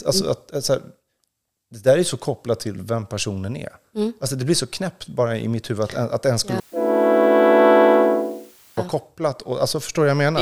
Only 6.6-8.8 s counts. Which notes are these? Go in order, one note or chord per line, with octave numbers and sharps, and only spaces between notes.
A3 C#4 D4 E4 F#4 B4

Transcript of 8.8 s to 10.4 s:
vara kopplat. Och, alltså förstår du vad jag menar?